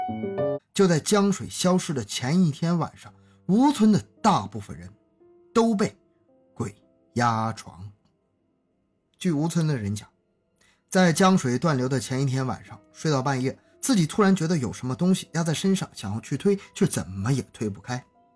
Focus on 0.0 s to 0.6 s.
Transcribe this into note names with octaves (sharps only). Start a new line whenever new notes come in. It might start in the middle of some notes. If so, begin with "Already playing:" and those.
Already playing: F#5
A2
G3
C#3 D5